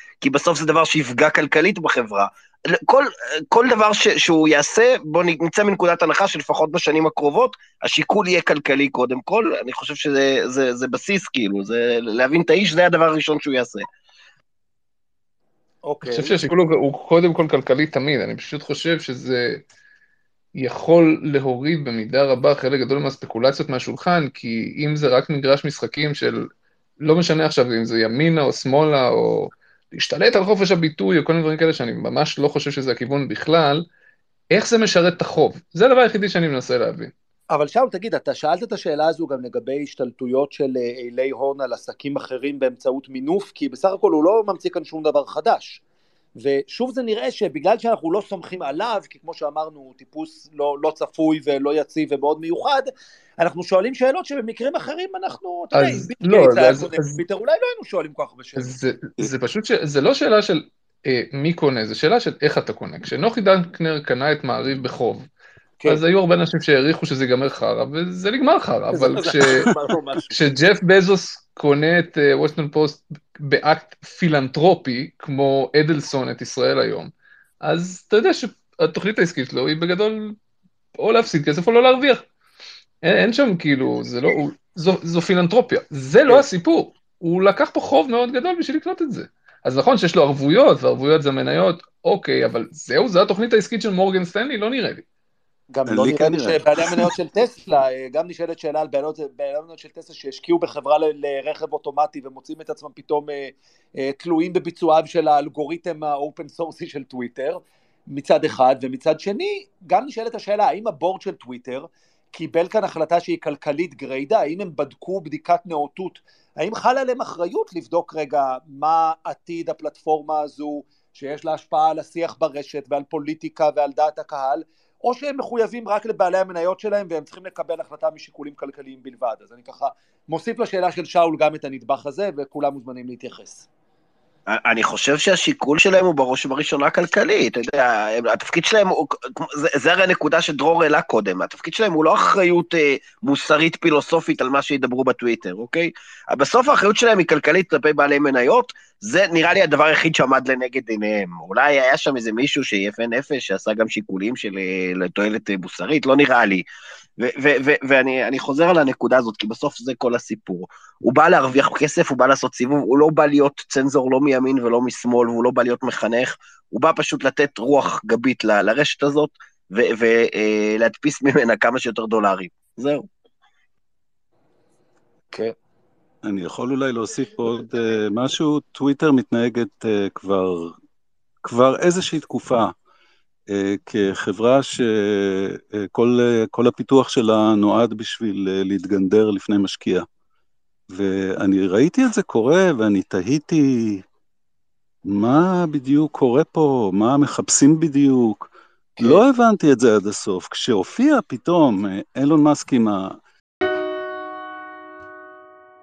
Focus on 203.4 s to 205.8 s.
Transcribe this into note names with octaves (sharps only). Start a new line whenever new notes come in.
D#4 F#4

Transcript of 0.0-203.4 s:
כי בסוף זה דבר שיפגע כלכלית בחברה. כל, כל דבר ש, שהוא יעשה, בואו נצא מנקודת הנחה שלפחות בשנים הקרובות, השיקול יהיה כלכלי קודם כל, אני חושב שזה זה, זה בסיס, כאילו, זה להבין את האיש, זה הדבר הראשון שהוא יעשה. אוקיי. אני חושב שהשיקול הוא, הוא קודם כל כלכלי תמיד, אני פשוט חושב שזה יכול להוריד במידה רבה חלק גדול מהספקולציות מהשולחן, כי אם זה רק מגרש משחקים של, לא משנה עכשיו אם זה ימינה או שמאלה או... להשתלט על חופש הביטוי או כל מיני דברים כאלה שאני ממש לא חושב שזה הכיוון בכלל, איך זה משרת את החוב? זה הדבר היחידי שאני מנסה להבין. אבל שאול, תגיד, אתה שאלת את השאלה הזו גם לגבי השתלטויות של אה, אילי הון על עסקים אחרים באמצעות מינוף, כי בסך הכל הוא לא ממציא כאן שום דבר חדש. ושוב זה נראה שבגלל שאנחנו לא סומכים עליו, כי כמו שאמרנו, הוא טיפוס לא, לא צפוי ולא יציב ומאוד מיוחד, אנחנו שואלים שאלות שבמקרים אחרים אנחנו, אתה יודע, אם ביל לא, היה קונה אולי לא היינו שואלים כל כך הרבה שאלות. זה, זה פשוט, ש... זה לא שאלה של אה, מי קונה, זה שאלה של איך אתה קונה. כשנוחי דנקנר קנה את מעריב בחוב, כן. אז היו הרבה אנשים שהעריכו שזה ייגמר חרא, וזה נגמר חרא, אבל כש... כשג'ף בזוס קונה את וושינגטון uh, פוסט באקט פילנטרופי, כמו אדלסון את ישראל היום, אז אתה יודע שהתוכנית העסקית שלו היא בגדול או להפסיד כסף או לא להרוויח. אין, אין שם כאילו, זה לא, הוא, זו, זו פילנטרופיה. זה לא כן. הסיפור. הוא לקח פה חוב מאוד גדול בשביל לקנות את זה. אז נכון שיש לו ערבויות, וערבויות זה מניות, אוקיי, אבל זהו, זו התוכנית העסקית של מורגן סטנלי? לא נראה לי. גם לא נראה לי שבעלי המניות של טסלה, אה, גם נשאלת שאלה על בעלי המניות של טסלה שהשקיעו בחברה לרכב אוטומטי ומוצאים את עצמם פתאום אה, אה, תלויים בביצועיו של האלגוריתם ה open source י של טוויטר, מצד אחד, ומצד שני, גם נשאלת השאלה האם ה board של טוויטר קיבל כאן החלטה שהיא כלכלית גריידה, האם הם בדקו בדיקת נאותות, האם חלה עליהם אחריות לבדוק רגע מה עתיד הפלטפורמה הזו, שיש לה השפעה על השיח ברשת ועל פוליטיקה ועל דעת הקהל, או שהם מחויבים רק לבעלי המניות שלהם והם צריכים לקבל החלטה משיקולים כלכליים בלבד. אז אני ככה מוסיף לשאלה של שאול גם את הנדבך הזה, וכולם מוזמנים להתייחס. אני חושב שהשיקול שלהם הוא בראש ובראשונה כלכלי, אתה יודע, התפקיד שלהם, הוא, זה, זה הרי הנקודה שדרור העלה קודם, התפקיד שלהם הוא לא אחריות אה, מוסרית פילוסופית על מה שידברו בטוויטר, אוקיי? בסוף האחריות שלהם היא כלכלית כלפי בעלי מניות, זה נראה לי הדבר היחיד שעמד לנגד עיניהם. אולי היה שם איזה מישהו שיפה נפש, שעשה גם שיקולים של אה, לתועלת אה, מוסרית, לא נראה לי. ואני חוזר על הנקודה הזאת, כי בסוף זה כל הסיפור. הוא בא להרוויח כסף, הוא בא לעשות סיבוב, הוא לא בא להיות צנזור לא מימין ולא משמאל, והוא לא בא להיות מחנך, הוא בא פשוט לתת רוח גבית ל, לרשת הזאת, ולהדפיס אה, ממנה כמה שיותר דולרים. זהו. כן. אני יכול אולי להוסיף פה עוד uh, משהו, טוויטר מתנהגת uh, כבר, כבר איזושהי תקופה אה, כחברה שכל אה, הפיתוח שלה נועד בשביל אה, להתגנדר לפני משקיע. ואני ראיתי את זה קורה ואני תהיתי מה בדיוק קורה פה, מה מחפשים בדיוק. כן. לא הבנתי את זה עד הסוף. כשהופיע פתאום אילון מאסק עם